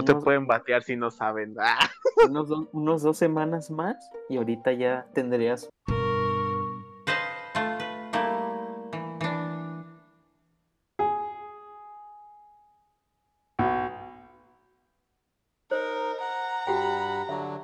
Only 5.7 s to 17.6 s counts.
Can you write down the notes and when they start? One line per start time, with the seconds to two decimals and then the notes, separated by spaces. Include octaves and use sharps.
5.88 G2 B2 A#4 C#6
7.07 B4 C5 D#5 F5 A5
7.55 A3 F4
7.80 B4
8.13 G3 A3 A#3 E4
8.93 E3
9.21 E3 D4
10.99 G#4
13.59 B1
15.71 D#4 A#4 C5
16.21 F#5 A#5
16.67 G2 F#4 G4 F#5 G5 B5
17.29 D3 F#3 E5